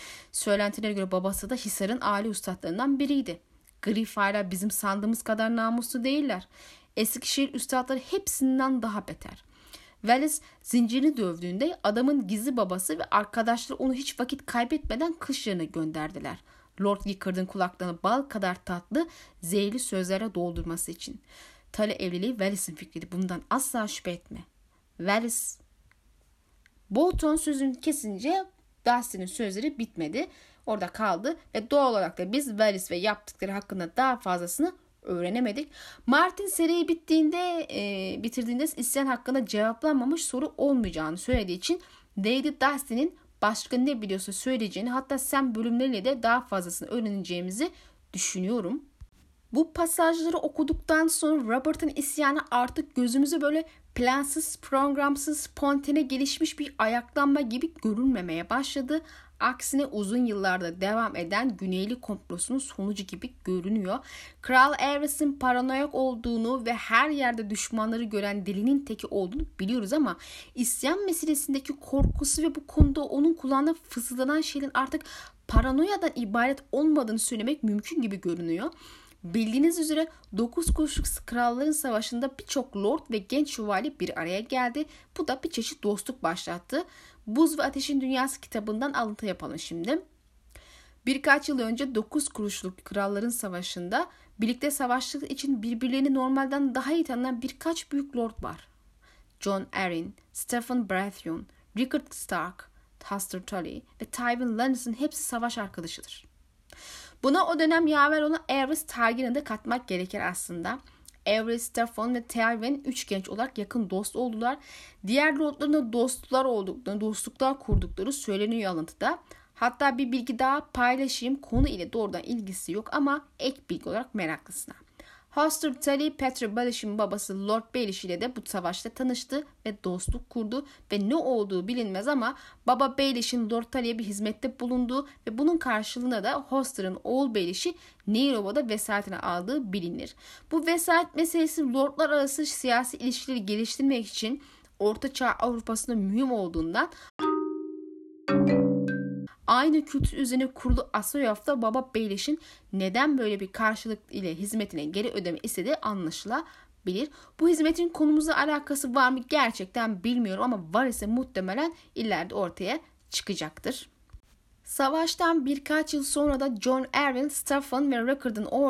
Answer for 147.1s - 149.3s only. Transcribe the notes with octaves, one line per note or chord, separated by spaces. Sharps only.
D#4 F#4 G4 A#5 D#6
C#3 G3 C#4 D4 G4 C#5
C#4 B4 D5
G6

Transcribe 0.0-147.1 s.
Söylentilere göre babası da Hisar'ın aile üstadlarından biriydi. Greyfriar'lar bizim sandığımız kadar namuslu değiller. Eskişehir üstadları hepsinden daha beter. Wallace zincirini dövdüğünde adamın gizli babası ve arkadaşları onu hiç vakit kaybetmeden kış yerine gönderdiler. Lord Gickard'ın kulaklarını bal kadar tatlı, zehirli sözlere doldurması için. Tale evliliği Wallace'in fikriydi. Bundan asla şüphe etme. Wallace Bolton sözünü kesince Dustin'in sözleri bitmedi. Orada kaldı ve doğal olarak da biz Varys ve yaptıkları hakkında daha fazlasını öğrenemedik. Martin seriyi bittiğinde e, bitirdiğinde isyan hakkında cevaplanmamış soru olmayacağını söylediği için Lady Dustin'in başka ne biliyorsa söyleyeceğini hatta sen bölümleriyle de daha fazlasını öğreneceğimizi düşünüyorum. Bu pasajları okuduktan sonra Robert'ın isyanı artık gözümüze böyle plansız, programsız, spontane gelişmiş bir ayaklanma gibi görünmemeye başladı. aksine uzun yıllarda devam eden Güneyli komplosunun sonucu gibi görünüyor. Kral Aerys'in paranoyak olduğunu ve her yerde düşmanları gören delinin teki olduğunu biliyoruz ama isyan meselesindeki korkusu ve bu konuda onun kulağına fısıldanan şeyin artık paranoyadan ibaret olmadığını söylemek mümkün gibi görünüyor. Bildiğiniz üzere 9 kuruşluk kralların savaşında birçok lord ve genç şövalye bir araya geldi. Bu da bir çeşit dostluk başlattı. Buz ve Ateşin Dünyası kitabından alıntı yapalım şimdi. Birkaç yıl önce 9 kuruşluk kralların savaşında birlikte savaştığı için birbirlerini normalden daha iyi tanınan birkaç büyük lord var. John Arryn, Stephen Baratheon, Rickard Stark, Hoster Tully ve Tywin Lannister hepsi savaş arkadaşıdır. Buna o dönem yaver olan Aerys Targaryen'ı da katmak gerekir aslında. Aerys, Stefan ve Tywin üç genç olarak yakın dost oldular. Diğer lordların dostlar olduklarını, dostluklar kurdukları söyleniyor alıntıda. Hatta bir bilgi daha paylaşayım. Konu ile doğrudan ilgisi yok ama ek bilgi olarak meraklısına. Hoster Tully, Petra Balish'in babası Lord Baelish ile de bu savaşta tanıştı ve dostluk kurdu ve ne olduğu bilinmez ama baba Baelish'in Lord Tully'ye bir hizmette bulunduğu ve bunun karşılığında da Hoster'ın oğul Baelish'i Nehir vesayetine aldığı bilinir. Bu vesayet meselesi lordlar arası siyasi ilişkileri geliştirmek için Orta Çağ Avrupa'sında mühim olduğundan